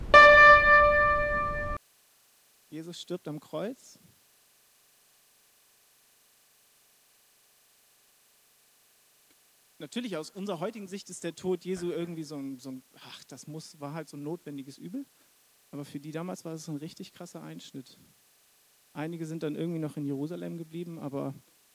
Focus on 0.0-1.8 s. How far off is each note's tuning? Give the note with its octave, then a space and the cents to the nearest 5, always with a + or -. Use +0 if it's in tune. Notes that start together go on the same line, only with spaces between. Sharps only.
D5 +5